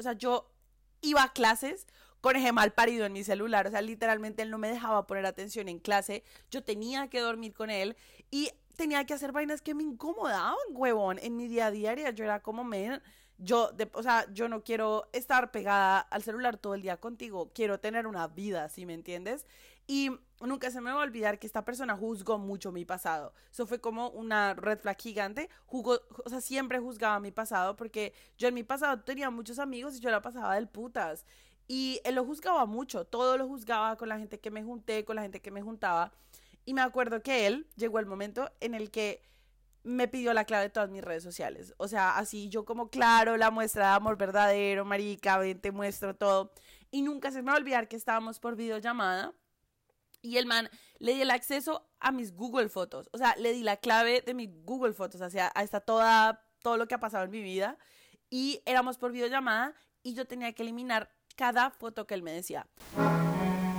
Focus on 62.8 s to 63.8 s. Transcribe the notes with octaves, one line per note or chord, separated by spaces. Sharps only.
B2 E3 G#3 C#4
E2 F#3